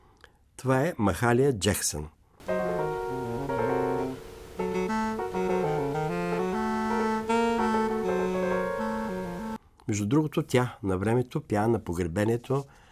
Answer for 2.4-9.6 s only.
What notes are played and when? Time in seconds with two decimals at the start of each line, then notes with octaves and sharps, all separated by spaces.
2.48 F#3 C5 D#5
2.59 F#4
2.64 F3
2.69 A4
2.78 D#3 F#4 A#4
3.09 C3
3.24 A#2
3.38 C#3
3.48 C3 A#4 C#5
3.57 A#2 A4 C5
3.66 C3 F#4 A#4
3.99 C3
4.58 F#3 A4
4.74 F#3
4.88 A3
5.19 F#4 A#4
5.34 F#3 F#4 A#4
5.49 F#3 A4 C5
5.63 D#3 A4
5.79 C#3
5.94 D#3
6.09 F3
6.32 A4
6.39 F#3 F#4
6.54 A3
6.90 A#4
6.99 A4
7.29 A#3
7.58 A3 F#4 A#4
7.74 A4
7.89 A3 F#4
8.04 F#3 A4 C5
8.18 A4 C5
8.34 C#5
8.43 C5
8.50 A#4 C#5
8.79 A3
9.09 F#3
9.24 F3
9.39 A3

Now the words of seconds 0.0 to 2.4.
това е Махалия Джексън.